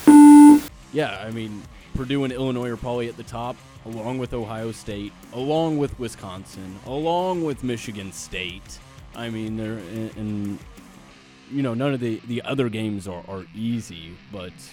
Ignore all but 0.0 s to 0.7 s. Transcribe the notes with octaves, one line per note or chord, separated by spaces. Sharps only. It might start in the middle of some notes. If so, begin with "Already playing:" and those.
D4